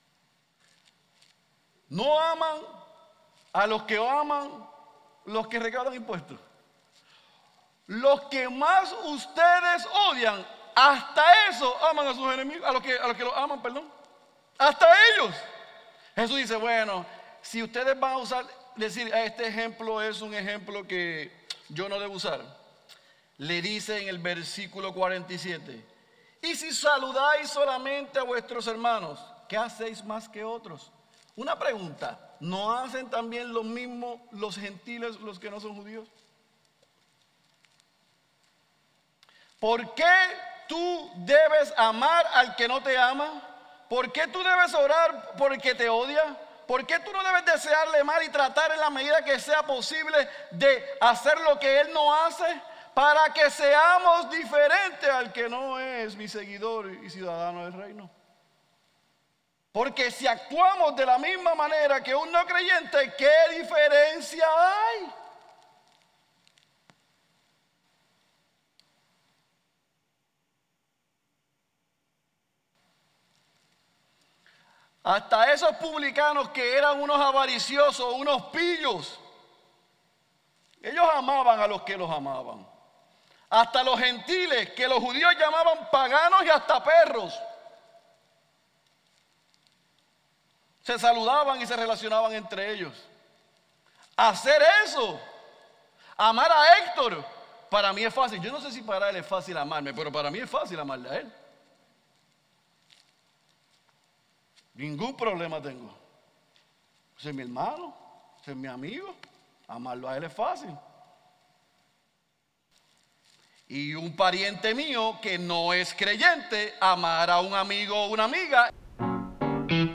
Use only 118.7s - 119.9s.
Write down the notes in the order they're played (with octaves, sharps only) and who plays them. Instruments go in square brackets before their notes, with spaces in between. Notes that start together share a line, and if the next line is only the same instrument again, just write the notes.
[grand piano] A#2 F#3 C#4
D3 G3 A#3 C#4
[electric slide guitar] E3